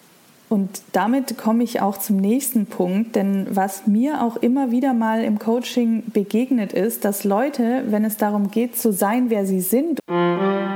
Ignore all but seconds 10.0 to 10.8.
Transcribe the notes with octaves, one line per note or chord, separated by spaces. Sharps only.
F3
G3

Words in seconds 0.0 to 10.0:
Und damit komme ich auch zum nächsten Punkt, denn was mir auch immer wieder mal im Coaching begegnet ist, dass Leute, wenn es darum geht zu sein, wer sie sind